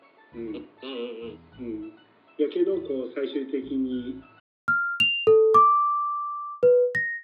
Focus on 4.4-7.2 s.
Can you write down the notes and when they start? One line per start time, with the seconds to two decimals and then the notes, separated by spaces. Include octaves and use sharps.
4.68 F6
5.00 F7
5.27 A4
5.54 D6
6.63 B4
6.95 A#6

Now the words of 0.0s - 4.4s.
うん。うんうんうん。うん。やけど、こう、最終的に、